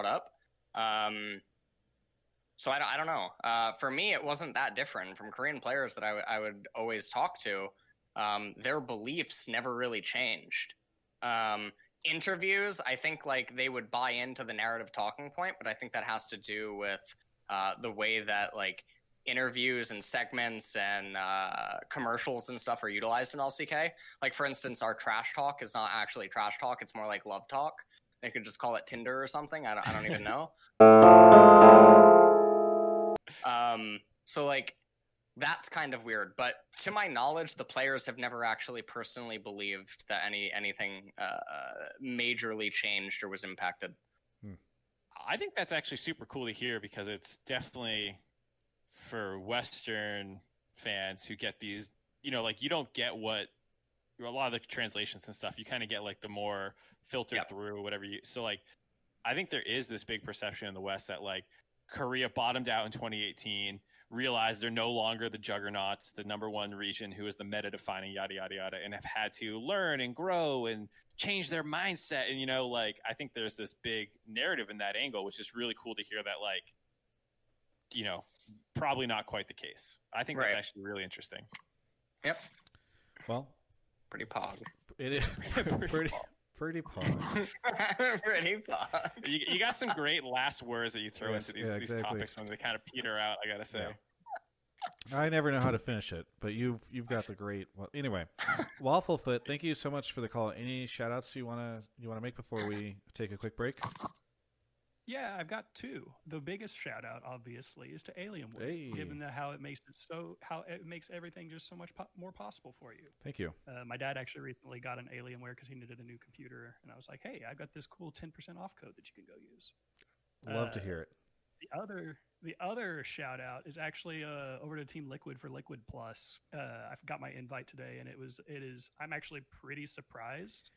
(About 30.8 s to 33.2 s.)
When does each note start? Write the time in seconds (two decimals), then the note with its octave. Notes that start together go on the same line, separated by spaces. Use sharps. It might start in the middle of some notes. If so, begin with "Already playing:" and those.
Already playing: A2
31.02 F3
31.32 G#3
31.61 A2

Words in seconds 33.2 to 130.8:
Um, so like that's kind of weird. But to my knowledge, the players have never actually personally believed that any anything uh, majorly changed or was impacted. I think that's actually super cool to hear because it's definitely for Western fans who get these, you know, like you don't get what a lot of the translations and stuff. You kind of get like the more filtered yep. through whatever you. So like, I think there is this big perception in the West that like Korea bottomed out in 2018, realized they're no longer the juggernauts, the number one region who is the meta defining yada yada yada, and have had to learn and grow and change their mindset. And you know, like I think there's this big narrative in that angle, which is really cool to hear that like you know, probably not quite the case. I think right. that's actually really interesting. Yep. Well, pretty pog. It is pretty pretty pretty pog. pretty pog. You, you, got some great last words that you throw yes, into these, yeah, exactly. these topics when they kind of peter out. I gotta say. Yeah. I never know how to finish it, but you've you've got the great. Well, anyway, Wafflefoot, thank you so much for the call. Any shout outs you wanna you wanna make before we take a quick break? Yeah, I've got two. The biggest shout out, obviously, is to Alienware, hey. given the, how it makes it so how it makes everything just so much po- more possible for you. Thank you. Uh, my dad actually recently got an Alienware because he needed a new computer, and I was like, "Hey, I've got this cool ten percent off code that you can go use." Love uh, to hear it. The other the other shout out is actually uh, over to Team Liquid for Liquid Plus. Uh, I got my invite today, and it was it is. I'm actually pretty surprised